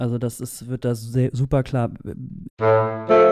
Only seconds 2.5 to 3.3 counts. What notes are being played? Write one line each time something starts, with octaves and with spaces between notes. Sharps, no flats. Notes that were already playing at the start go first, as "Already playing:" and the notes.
A2
F3 A3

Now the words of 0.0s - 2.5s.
Also das ist, wird da sehr, super klar